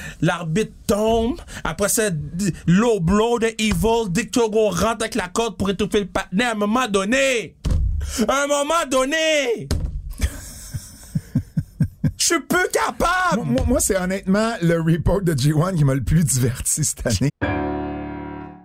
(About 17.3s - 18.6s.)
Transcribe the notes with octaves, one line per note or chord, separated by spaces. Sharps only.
D1 D2 D4 C5 G#6 D7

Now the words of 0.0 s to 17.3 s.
l'arbitre tombe. Après ça, low blow de Evil, dès que Togo rentre avec la corde pour étouffer le partenaire, à un moment donné, à un moment donné, je suis plus capable! Moi, moi, c'est honnêtement le report de G1 qui m'a le plus diverti cette année.